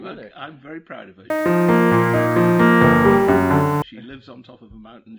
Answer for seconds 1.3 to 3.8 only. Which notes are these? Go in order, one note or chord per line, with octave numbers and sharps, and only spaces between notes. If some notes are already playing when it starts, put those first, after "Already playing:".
Already playing: D#4
F3
A#3
A#2
D#4
F3
A#3
G1
G3
F#2
D3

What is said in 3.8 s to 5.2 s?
She lives on top of a mountain.